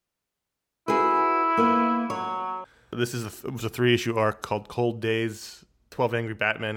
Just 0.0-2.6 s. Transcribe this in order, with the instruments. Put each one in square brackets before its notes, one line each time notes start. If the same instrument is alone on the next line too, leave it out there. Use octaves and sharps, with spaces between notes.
[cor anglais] E4 [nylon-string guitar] F#4 G#4 B4
[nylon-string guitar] A#3 B3 B4
[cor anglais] F#3 [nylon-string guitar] C#5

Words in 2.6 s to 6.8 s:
This is a, it was a three issue arc called Cold Days, Twelve Angry Batman,